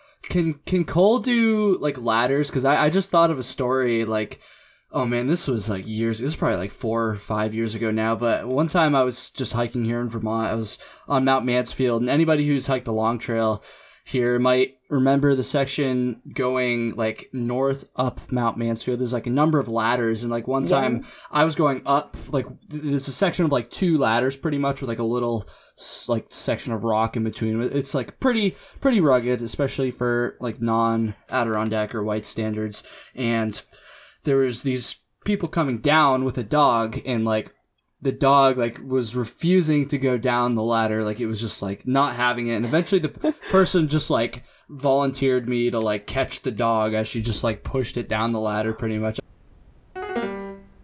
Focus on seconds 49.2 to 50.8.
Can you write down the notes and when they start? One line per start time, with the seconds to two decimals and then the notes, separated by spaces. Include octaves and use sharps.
49.96 F#4
50.02 G#4
50.09 F#4
50.16 A#3
50.22 G3